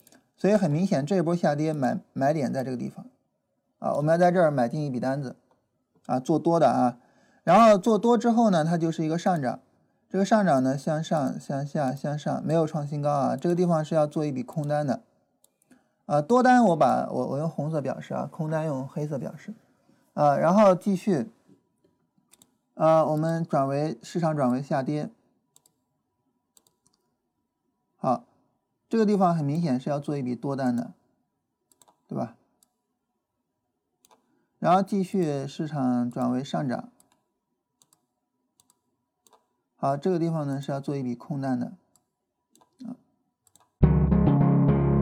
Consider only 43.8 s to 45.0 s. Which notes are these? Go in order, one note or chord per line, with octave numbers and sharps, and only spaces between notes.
C#2 D#3 F#3
F3 G#3
C#3
F3 G#3
C#2 F3 G#3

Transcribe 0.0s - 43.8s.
所以很明显这一波下跌买买点在这个地方。啊，我们要在这儿买进一笔单子啊，做多的啊，然后做多之后呢，它就是一个上涨，这个上涨呢向上向下向上没有创新高啊，这个地方是要做一笔空单的。啊，多单我把我我用红色表示啊，空单用黑色表示，啊，然后继续，啊，我们转为市场转为下跌，好，这个地方很明显是要做一笔多单的，对吧？然后继续市场转为上涨，好，这个地方呢是要做一笔空单的。